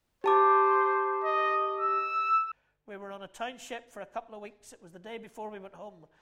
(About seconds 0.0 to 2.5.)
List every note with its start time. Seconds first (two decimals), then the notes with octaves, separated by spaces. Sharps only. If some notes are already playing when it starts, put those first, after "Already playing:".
0.24 G4 C5 A5 D6
1.24 D#5
1.81 E6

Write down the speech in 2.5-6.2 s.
We were on a township for a couple of weeks. It was the day before we went home.